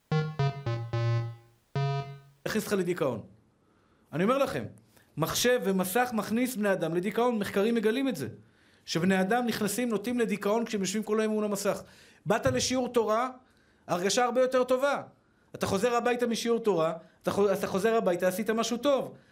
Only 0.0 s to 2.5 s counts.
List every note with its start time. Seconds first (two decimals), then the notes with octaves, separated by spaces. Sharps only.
0.12 D#3
0.39 C#3
0.66 A#2
0.94 A#2
1.76 C#3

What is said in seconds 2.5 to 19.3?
יכניס אותך לדיכאון. אני אומר לכם, מחשב ומסך מכניס בני אדם לדיכאון, מחקרים מגלים את זה. שבני אדם נכנסים, נוטים לדיכאון כשהם יושבים כל היום מול המסך. באת לשיעור תורה, הרגשה הרבה יותר טובה. אתה חוזר הביתה משיעור תורה, אתה, חוזר הביתה, עשית משהו טוב.